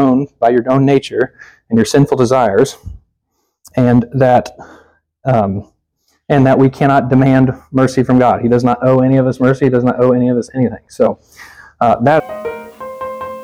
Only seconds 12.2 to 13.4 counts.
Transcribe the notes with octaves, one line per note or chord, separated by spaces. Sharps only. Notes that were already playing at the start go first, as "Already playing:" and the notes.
Already playing: C5 F#5
D#5
A#4
C5
C5
C5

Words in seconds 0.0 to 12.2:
own by your own nature and your sinful desires, and that um, and that we cannot demand mercy from God. He does not owe any of us mercy. He does not owe any of us anything. So. Uh, that